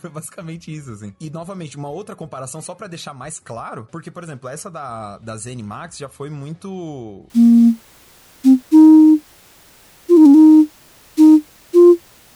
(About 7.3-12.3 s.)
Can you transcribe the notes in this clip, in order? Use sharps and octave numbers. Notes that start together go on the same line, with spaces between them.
A#3
C4
D#4
F4
D#4
C#4
D#4
D#4
F4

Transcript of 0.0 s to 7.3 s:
Foi basicamente isso, assim. E, novamente, uma outra comparação, só pra deixar mais claro, porque, por exemplo, essa da, da ZeniMax já foi muito...